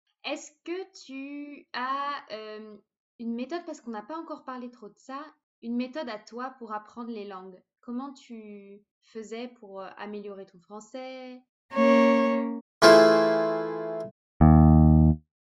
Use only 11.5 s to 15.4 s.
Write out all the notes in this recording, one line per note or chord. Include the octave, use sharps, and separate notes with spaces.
A#3 C#4 C#5
E3 A3 E4 F4 G#4 C5
D#2